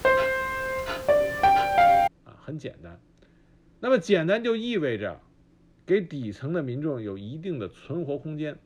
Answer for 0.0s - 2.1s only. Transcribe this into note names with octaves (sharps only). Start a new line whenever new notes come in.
C5
D5
G5
F5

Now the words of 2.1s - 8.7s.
啊，很简单。那么简单就意味着给底层的民众有一定的存活空间。